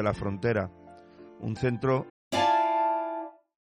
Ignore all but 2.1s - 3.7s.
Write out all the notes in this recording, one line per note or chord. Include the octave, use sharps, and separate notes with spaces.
E4 F4 D5 F5 G#5 A5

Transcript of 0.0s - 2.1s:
la Frontera un centro